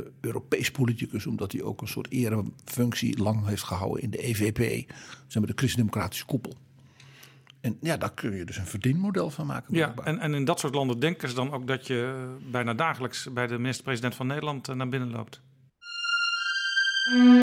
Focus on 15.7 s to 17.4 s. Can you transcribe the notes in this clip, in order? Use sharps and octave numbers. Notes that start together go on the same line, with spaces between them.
F6
G6
B3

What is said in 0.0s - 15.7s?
Europees politicus, omdat hij ook een soort erefunctie lang heeft gehouden in de EVP, zeg maar de Christendemocratische koepel. En ja, daar kun je dus een verdienmodel van maken. Ja, en, en in dat soort landen denken ze dan ook dat je bijna dagelijks bij de minister-president van Nederland naar binnen loopt